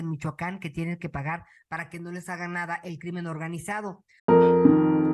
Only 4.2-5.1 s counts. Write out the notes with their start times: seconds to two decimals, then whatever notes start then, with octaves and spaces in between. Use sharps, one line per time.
4.28 F2 A#4
4.65 D#3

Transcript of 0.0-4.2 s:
en Michoacán que tienen que pagar para que no les haga nada el crimen organizado.